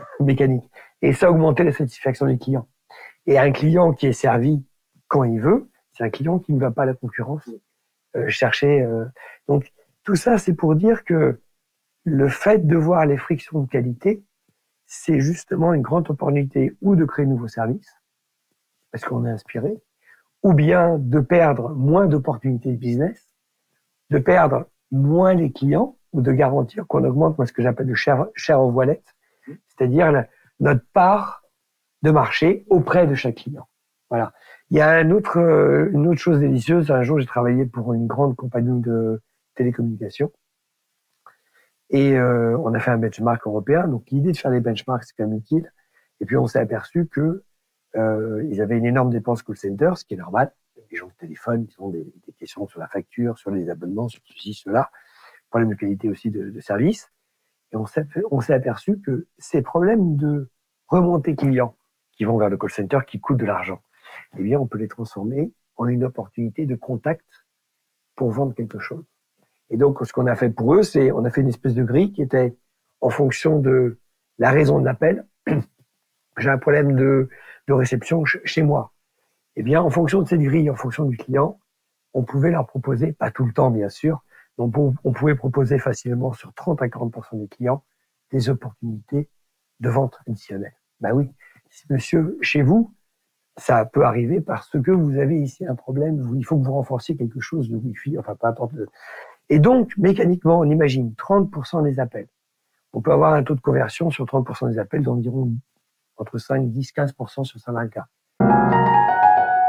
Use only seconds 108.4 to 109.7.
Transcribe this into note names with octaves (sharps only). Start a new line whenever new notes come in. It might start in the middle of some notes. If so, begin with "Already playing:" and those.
Already playing: C#2 C3 F#3 A#3
G#5
A#5
A#5
G#5
F#5
G#5
F#5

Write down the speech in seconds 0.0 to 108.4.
mécanique. Et ça a augmenté la satisfaction des clients. Et un client qui est servi quand il veut, c'est un client qui ne va pas à la concurrence chercher. Euh. Donc tout ça, c'est pour dire que le fait de voir les frictions de qualité, c'est justement une grande opportunité ou de créer de nouveaux services, parce qu'on est inspiré, ou bien de perdre moins d'opportunités de business, de perdre moins les clients, ou de garantir qu'on augmente moi, ce que j'appelle le share, share of wallet, c'est-à-dire notre part de marché auprès de chaque client. Voilà. Il y a autre, euh, une autre chose délicieuse. Un jour, j'ai travaillé pour une grande compagnie de télécommunications et euh, on a fait un benchmark européen. Donc, l'idée de faire des benchmarks, c'est quand même utile. Et puis, on s'est aperçu que euh, ils avaient une énorme dépense call center, ce qui est normal. Les gens de téléphone, ils ont des, des questions sur la facture, sur les abonnements, sur ceci, cela problème de qualité aussi de, de service. Et on s'est aperçu que ces problèmes de remontée client qui vont vers le call center, qui coûtent de l'argent, eh bien, on peut les transformer en une opportunité de contact pour vendre quelque chose. Et donc, ce qu'on a fait pour eux, c'est on a fait une espèce de grille qui était en fonction de la raison de l'appel. J'ai un problème de, de réception chez moi. Eh bien, en fonction de cette grille, en fonction du client, on pouvait leur proposer, pas tout le temps bien sûr, donc, on pouvait proposer facilement sur 30 à 40% des clients des opportunités de vente additionnelle. Ben oui, monsieur, chez vous, ça peut arriver parce que vous avez ici un problème, il faut que vous renforciez quelque chose de Wi-Fi, enfin peu importe. Et donc, mécaniquement, on imagine 30% des appels. On peut avoir un taux de conversion sur 30% des appels d'environ entre 5, 10, 15% sur certains cas.